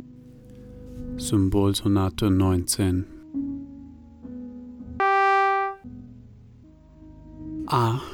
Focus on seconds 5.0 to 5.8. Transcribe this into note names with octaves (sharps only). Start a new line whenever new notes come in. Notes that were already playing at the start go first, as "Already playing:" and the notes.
Already playing: G4